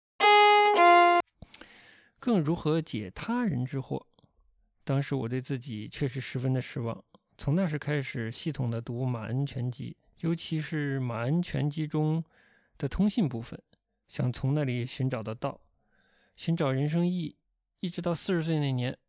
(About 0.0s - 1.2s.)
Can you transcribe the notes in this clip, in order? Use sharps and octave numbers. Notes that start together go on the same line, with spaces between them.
G#4
F4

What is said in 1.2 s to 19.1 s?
更如何解他人之惑？当时我对自己确实十分的失望。从那时开始，系统的读《马恩全集》，尤其是《马恩全集》中的通信部分，想从那里寻找到道，寻找人生意义，一直到四十岁那年。